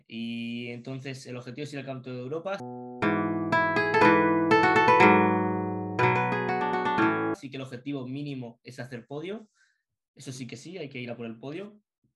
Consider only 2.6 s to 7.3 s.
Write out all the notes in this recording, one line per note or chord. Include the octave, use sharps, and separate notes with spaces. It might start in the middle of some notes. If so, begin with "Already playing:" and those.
Already playing: B2
G#2 E3
E4
G#4
A4
G#2 E3 B4
A4
F#4
A4
B4
G#2 F#3
B2 F#3 B4
B4
G#4
F#4
D4
F#4
D4
A2 E3 C#4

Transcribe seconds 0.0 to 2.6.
Y entonces el objetivo es ir al campeonato de Europa.